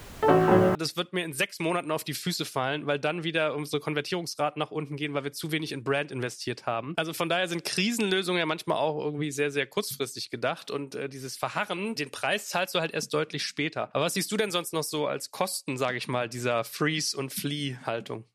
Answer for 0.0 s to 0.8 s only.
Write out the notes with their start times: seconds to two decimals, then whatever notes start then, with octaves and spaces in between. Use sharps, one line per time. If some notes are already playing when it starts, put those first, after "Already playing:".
0.23 A4
0.28 A1 F#4
0.48 A2 F#3